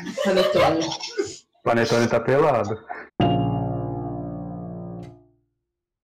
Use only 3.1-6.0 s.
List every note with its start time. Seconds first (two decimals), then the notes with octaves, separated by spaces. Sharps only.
3.20 A#1 C#3 F5 F7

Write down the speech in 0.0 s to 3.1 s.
panetone. O Panetone tá pelado.